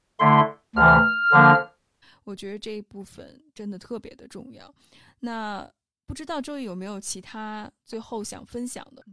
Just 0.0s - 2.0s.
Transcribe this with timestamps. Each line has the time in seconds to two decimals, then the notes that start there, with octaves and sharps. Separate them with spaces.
0.19 D3 A3 E4 C6
0.75 D2 C3 E3 F6
1.31 D3 F3 A#3 D4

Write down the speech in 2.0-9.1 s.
我觉得这一部分真的特别的重要。那不知道周易有没有其他最后想分享的？